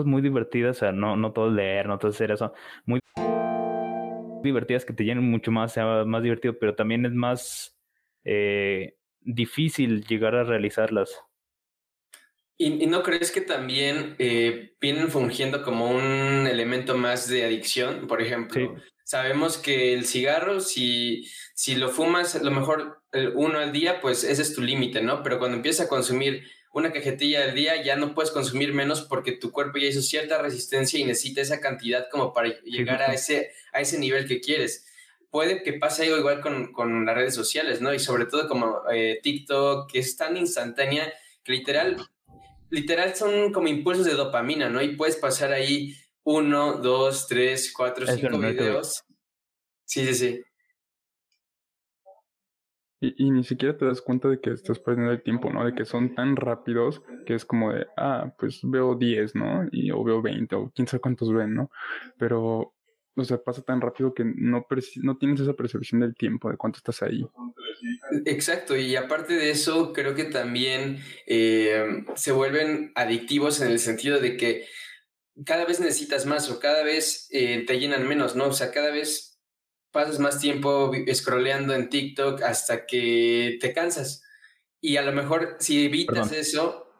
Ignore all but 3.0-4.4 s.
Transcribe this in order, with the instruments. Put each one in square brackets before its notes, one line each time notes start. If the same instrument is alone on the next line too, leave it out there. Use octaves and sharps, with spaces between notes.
[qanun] F3 [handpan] A3 A#3 [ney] E5 [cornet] G5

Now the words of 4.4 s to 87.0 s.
divertidas que te llenen mucho más, sea más divertido, pero también es más eh, difícil llegar a realizarlas. ¿Y, no crees que también eh, vienen fungiendo como un elemento más de adicción? Por ejemplo, sabemos que el cigarro, si, si lo fumas, a lo mejor uno al día, pues ese es tu límite, ¿no? Pero cuando empiezas a consumir una cajetilla al día, ya no puedes consumir menos porque tu cuerpo ya hizo cierta resistencia y necesita esa cantidad como para llegar a ese, a ese nivel que quieres. Puede que pase algo igual con, con las redes sociales, ¿no? Y sobre todo como eh, TikTok, que es tan instantánea que literal literal son como impulsos de dopamina, ¿no? Y puedes pasar ahí uno, dos, tres, cuatro, cinco videos. Sí, sí, sí. Y, ni siquiera te das cuenta de que estás perdiendo el tiempo, ¿no? De que son tan rápidos que es como de, ah, pues veo 10, ¿no? Y, o veo 20, o quién sabe cuántos ven, ¿no? Pero o sea, pasa tan rápido que no, no tienes esa percepción del tiempo, de cuánto estás ahí. Exacto, y aparte de eso, creo que también eh, se vuelven adictivos en el sentido de que cada vez necesitas más o cada vez eh, te llenan menos, ¿no? O sea, cada vez pasas más tiempo scrolleando en TikTok hasta que te cansas. Y a lo mejor si evitas eso,